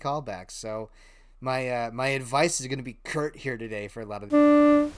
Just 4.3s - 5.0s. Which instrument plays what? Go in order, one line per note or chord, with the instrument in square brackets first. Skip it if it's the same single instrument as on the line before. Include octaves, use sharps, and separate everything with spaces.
[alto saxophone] D4